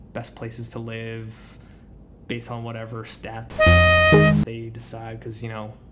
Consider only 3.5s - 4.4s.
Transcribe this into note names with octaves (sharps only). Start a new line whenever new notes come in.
D#5
F2
D#3 G#3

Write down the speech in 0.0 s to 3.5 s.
best places to live based on whatever stat